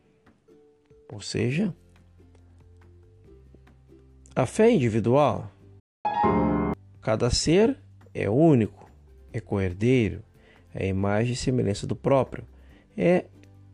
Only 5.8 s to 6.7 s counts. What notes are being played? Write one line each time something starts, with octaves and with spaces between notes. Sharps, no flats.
G#5
A#5
D2 C3 F3 G#3 C6